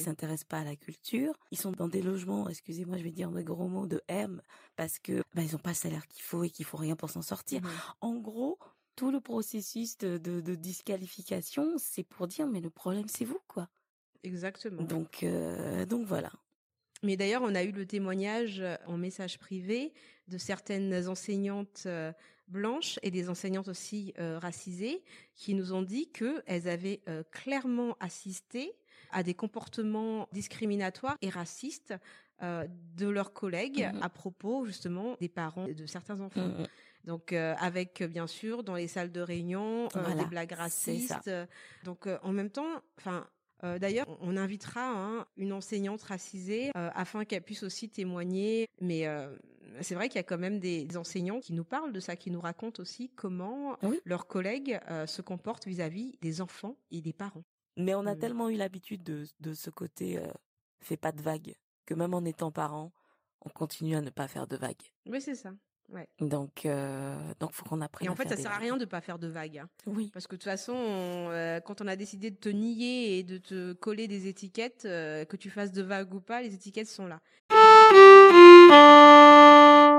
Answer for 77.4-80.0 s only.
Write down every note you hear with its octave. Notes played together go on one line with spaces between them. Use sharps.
A4
G4
F4
D4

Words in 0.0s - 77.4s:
s'intéressent pas à la culture. Ils sont dans des logements, excusez-moi, je vais dire des gros mots, de M parce que bah, ils ont pas le salaire qu'il faut et qu'il faut rien pour s'en sortir. Mhm. En gros, tout le processus de, de, de disqualification, c'est pour dire mais le problème c'est vous quoi. Exactement. Donc euh, donc voilà. Mais d'ailleurs, on a eu le témoignage euh, en message privé de certaines enseignantes euh, blanches et des enseignantes aussi euh, racisées qui nous ont dit qu'elles avaient clairement assisté à des comportements discriminatoires et racistes de leurs collègues mmh à propos justement des parents de certains enfants. Mmh Donc avec bien sûr dans les salles de réunion des blagues racistes. Donc en même temps, enfin euh, d'ailleurs, on invitera hein, une enseignante racisée euh, afin qu'elle puisse aussi témoigner. Mais euh, c'est vrai qu'il y a quand même des, enseignants qui nous parlent de ça, qui nous racontent aussi comment leurs collègues se comportent vis-à-vis des enfants et des parents. Mais on a tellement eu l'habitude de, de ce côté fait pas de vagues que même en étant parent, on continue à ne pas faire de vagues. Oui, c'est ça. Ouais. Donc, euh, donc faut qu'on apprenne. Et en fait, ça sert à rien de pas faire de vagues. Hein. Oui. Parce que de toute façon, euh, quand on a décidé de te nier et de te coller des étiquettes, euh, que tu fasses de vagues ou pas, les étiquettes sont là.